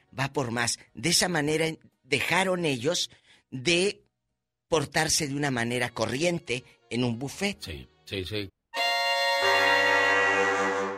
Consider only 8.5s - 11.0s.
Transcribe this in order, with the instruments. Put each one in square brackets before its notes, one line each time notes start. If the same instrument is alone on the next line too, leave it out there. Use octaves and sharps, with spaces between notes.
[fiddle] C#5 F5 [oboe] A#5
[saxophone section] G2 [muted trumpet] C#4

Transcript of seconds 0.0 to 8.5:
va por más. De esa manera dejaron ellos de portarse de una manera corriente en un buffet. Sí, sí, sí.